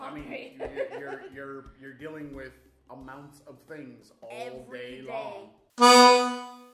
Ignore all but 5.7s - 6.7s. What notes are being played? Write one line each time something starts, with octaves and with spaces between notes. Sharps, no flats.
B3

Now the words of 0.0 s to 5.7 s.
of I mean, you're, you're you're you're dealing with amounts of things all every day, day, long.